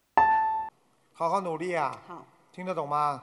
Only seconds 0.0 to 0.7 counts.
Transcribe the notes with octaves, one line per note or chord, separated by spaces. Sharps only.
A5